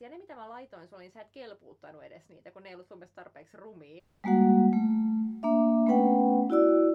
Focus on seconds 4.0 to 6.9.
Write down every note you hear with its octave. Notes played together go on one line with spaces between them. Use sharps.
G3 G#3 A#3 F#4 F#5
A3
A#3 D4 E5
A3 B3 C#4 B4 F#5 G5
E4 F#4 D5 E6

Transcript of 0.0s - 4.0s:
Ja ne mitä mä laitoin sulle, niin sä et kelpuuttanut edes niitä, kun ne ei ollut sun mielestä tarpeeksi rumia.